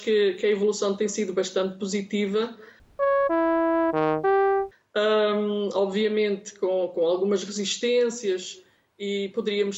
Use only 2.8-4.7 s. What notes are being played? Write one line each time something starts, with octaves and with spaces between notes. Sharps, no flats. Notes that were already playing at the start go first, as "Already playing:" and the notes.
C#5
E4
D#3
G4